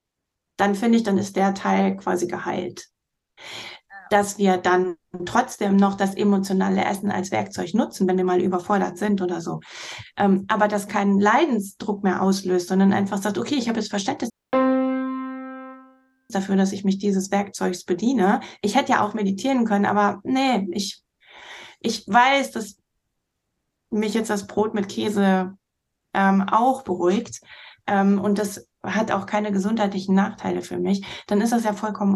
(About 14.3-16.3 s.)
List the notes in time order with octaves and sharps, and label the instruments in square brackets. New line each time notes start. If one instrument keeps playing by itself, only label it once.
[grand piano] C4 C5